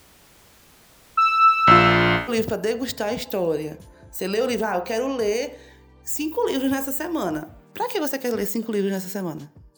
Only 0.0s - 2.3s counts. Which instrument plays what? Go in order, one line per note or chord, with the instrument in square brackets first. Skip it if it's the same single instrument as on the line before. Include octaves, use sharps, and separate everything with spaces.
[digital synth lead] E6
[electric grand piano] A#1 F4